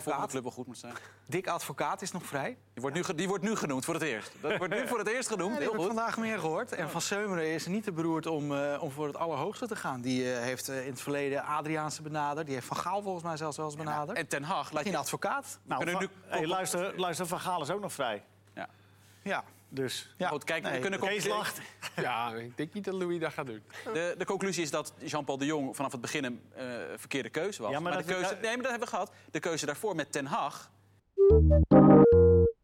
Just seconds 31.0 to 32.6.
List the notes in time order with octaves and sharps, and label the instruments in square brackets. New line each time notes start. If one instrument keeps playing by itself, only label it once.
[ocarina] G4
[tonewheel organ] D#2 [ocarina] A4
[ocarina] D5
[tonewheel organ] D3 G3 C4 D#4 [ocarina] C5
[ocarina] A#4
[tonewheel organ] F2